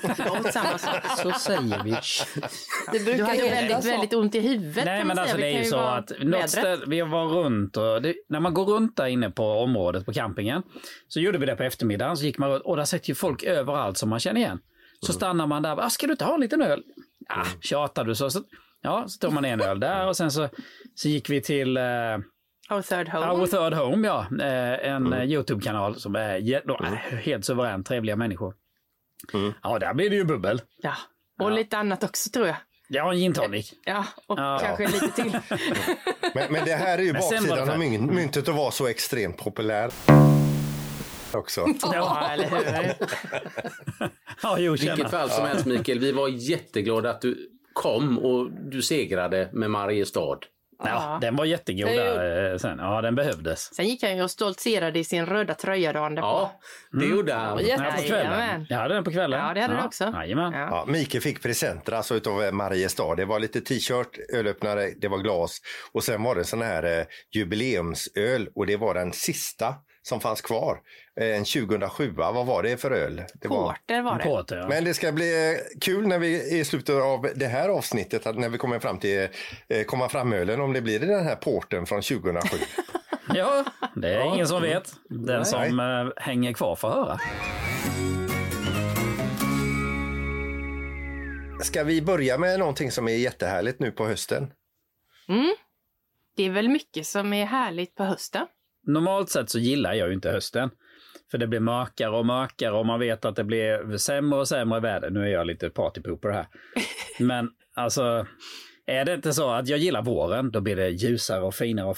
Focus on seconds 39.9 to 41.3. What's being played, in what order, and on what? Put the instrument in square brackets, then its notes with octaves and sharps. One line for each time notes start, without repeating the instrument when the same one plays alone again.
[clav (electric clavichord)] D2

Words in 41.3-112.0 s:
också. Ja, eller hur? Ja, jo, I vilket fall som helst Mikael, vi var jätteglada att du kom och du segrade med Mariestad. Ja, den var jättegod där eh, sen. Ja, den behövdes. Sen gick han ju och stoltserade i sin röda tröja dagen därpå. Ja, det gjorde han. Jätte- Ja, på kvällen. Jag hade den på kvällen. Ja, det hade du också. Jajamän. Ja. Ja, Mikael fick presenter alltså utav Mariestad. Det var lite t-shirt, ölöppnare, det var glas och sen var det sån här eh, jubileumsöl och det var den sista som fanns kvar. Eh, en 2007, vad var det för öl? Det var... Porter var det. Porter, ja. Men det ska bli eh, kul när vi är i slutet av det här avsnittet, att när vi kommer fram till eh, komma fram-ölen, om det blir den här porten från 2007. Ja, det är ingen som vet. Den som eh, hänger kvar får höra. Ska vi börja med någonting som är jättehärligt nu på hösten? Det är väl mycket som är härligt på hösten. Normalt sett så gillar jag ju inte hösten. För det blir mörkare och mörkare och man vet att det blir sämre och sämre väder. Nu är jag lite partypooper här. Men alltså, är det inte så att jag gillar våren, då blir det ljusare och finare och